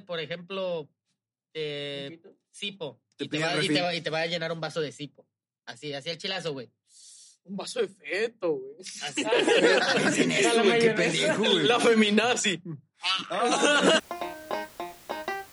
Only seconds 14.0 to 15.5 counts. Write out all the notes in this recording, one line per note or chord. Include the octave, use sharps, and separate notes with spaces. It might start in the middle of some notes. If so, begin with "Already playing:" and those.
F4
F3 D#4
G#3 D#4
F3
G#3 D#4
G4